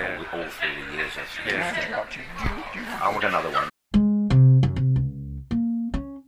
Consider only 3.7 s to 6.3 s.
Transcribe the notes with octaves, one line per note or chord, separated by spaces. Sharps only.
G#3
C3
F#2
C3
C#2
A#3
C#4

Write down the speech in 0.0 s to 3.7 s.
yeah. All, all through the years. I suppose. Yeah. I want another one.